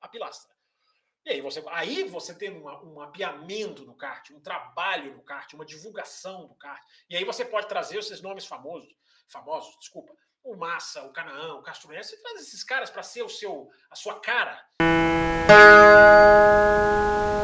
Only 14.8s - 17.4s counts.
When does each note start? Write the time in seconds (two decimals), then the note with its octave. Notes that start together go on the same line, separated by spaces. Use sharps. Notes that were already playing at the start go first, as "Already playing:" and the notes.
Already playing: E3
15.49 G#3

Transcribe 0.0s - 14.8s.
a, pilastra. E aí você, aí você tem uma, um mapeamento do kart, um trabalho no kart, uma divulgação do kart. E aí você pode trazer esses nomes famosos, famosos, desculpa, o Massa, o Canaã, o Castro Neves, você traz esses caras para ser o seu, a sua cara.